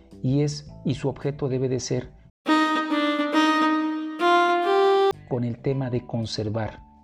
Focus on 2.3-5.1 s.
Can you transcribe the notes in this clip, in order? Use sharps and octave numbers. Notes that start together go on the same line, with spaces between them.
D#4
D4
D#4
F4
G4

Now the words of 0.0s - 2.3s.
y, es, y su objeto debe de ser